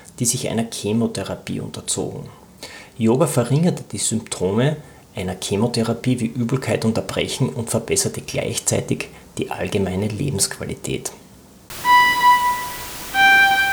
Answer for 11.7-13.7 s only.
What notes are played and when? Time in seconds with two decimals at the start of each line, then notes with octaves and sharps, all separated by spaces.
11.86 B5
13.16 G5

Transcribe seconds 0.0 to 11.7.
die sich einer Chemotherapie unterzogen. Yoga verringerte die Symptome einer Chemotherapie wie Übelkeit und Erbrechen und verbesserte gleichzeitig die allgemeine Lebensqualität.